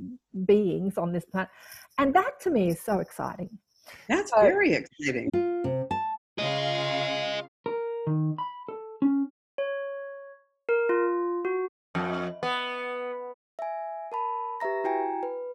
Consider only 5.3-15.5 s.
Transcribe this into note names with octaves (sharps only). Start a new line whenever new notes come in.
F4
C3
A5
C#3 F4 G#4 D#5 F5
A#4
D#3
B5
A4
C#4
C#5
A#4
F4
F#4
F2
B3
E5 G#5
A#4 A5 B5
G4 B4 E5 A#5 A#6
E4 F#4 G5 G#5 A#5
B4